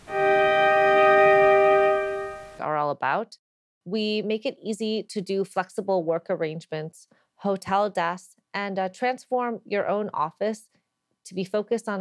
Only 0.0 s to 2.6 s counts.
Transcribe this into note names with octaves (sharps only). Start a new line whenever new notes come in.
G4 D#5